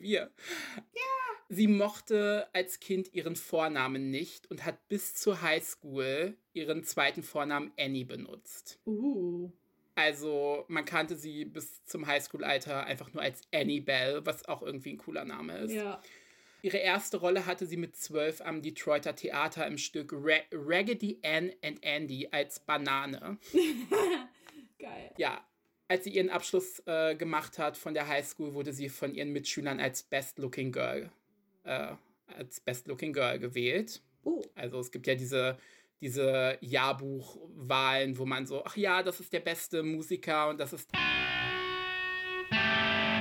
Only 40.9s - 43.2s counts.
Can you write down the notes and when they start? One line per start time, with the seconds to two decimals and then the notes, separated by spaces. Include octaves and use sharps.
40.95 F#4 C6
42.53 A3 G4